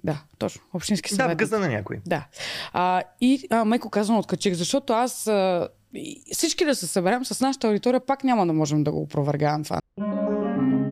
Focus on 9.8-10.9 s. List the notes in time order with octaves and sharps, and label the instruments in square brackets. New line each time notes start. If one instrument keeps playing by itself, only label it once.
[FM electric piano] G3 [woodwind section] G#3
[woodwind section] G#3 [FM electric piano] C#4
[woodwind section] G#3 [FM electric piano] G#4
[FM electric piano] G3 [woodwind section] A#3
[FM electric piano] C#3 [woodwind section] C4
[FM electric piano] G#3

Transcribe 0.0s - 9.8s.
Да, точно. Общински съветник. Да, гъзда на някой. Да. А, и а, меко казвам откачих, защото аз а, всички да се съберем с нашата аудитория, пак няма да можем да го опровергавам това